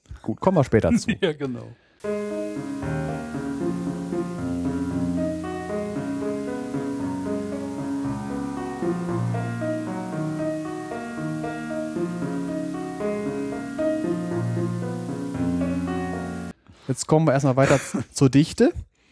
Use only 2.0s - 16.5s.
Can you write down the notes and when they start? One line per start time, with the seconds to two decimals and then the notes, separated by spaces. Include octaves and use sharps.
2.04 G#3
2.30 D#4
2.56 C#3
2.82 D#2
3.08 A#3
3.34 C#3
3.61 F3
3.87 C#3
4.12 F3
4.38 F2
4.65 C#3
4.91 F2
5.17 D#4
5.44 F#4
5.69 G#3
5.96 C#3
6.22 G#3
6.47 B3
6.74 C#3
7.00 F#2
7.26 G#3
7.52 C#4
7.78 C#3
8.04 C#2
8.30 B3
8.57 F#4
8.82 F3
9.08 A#2
9.34 A#3
9.61 D#4
9.87 F#3
10.12 D#3
10.39 D#4
10.65 F#4
10.91 A#3
11.17 D#3
11.43 A#3
11.70 D#4
11.96 F3
12.22 C#3
12.48 D#4
12.74 F#4
13.00 G#3
13.26 C#3
13.52 A#3
13.78 D#4
14.04 F3
14.31 A#2
14.56 F3
14.82 B3
15.09 C#3
15.34 F2
15.61 C#4
15.87 F#4
16.13 A#3